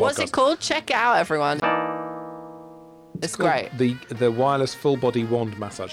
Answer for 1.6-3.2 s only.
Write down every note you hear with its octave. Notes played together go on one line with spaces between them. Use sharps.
E3 A#3 D#4 D5 A5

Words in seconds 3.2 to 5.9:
It's, called great. The the wireless full body wand massager.